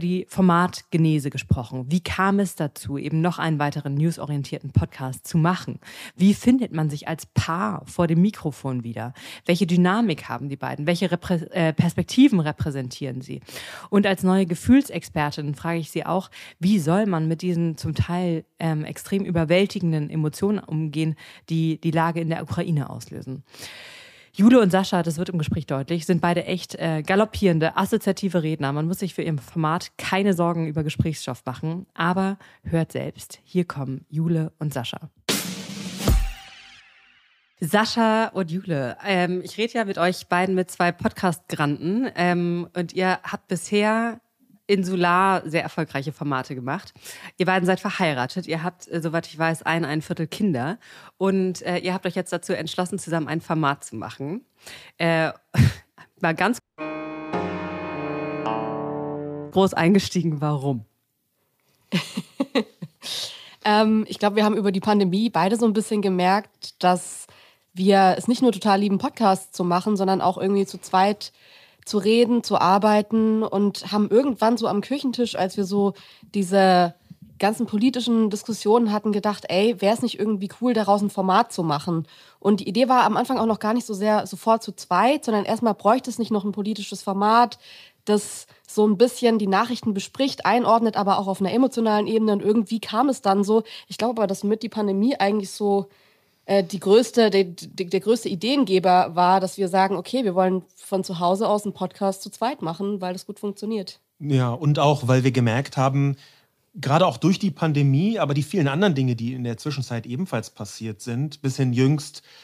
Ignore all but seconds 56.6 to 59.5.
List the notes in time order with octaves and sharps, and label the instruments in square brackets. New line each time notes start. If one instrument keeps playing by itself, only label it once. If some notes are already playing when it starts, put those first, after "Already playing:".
[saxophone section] D2 D#3 D#4
[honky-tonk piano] F#2 F3 G#4
[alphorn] D3
[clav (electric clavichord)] A2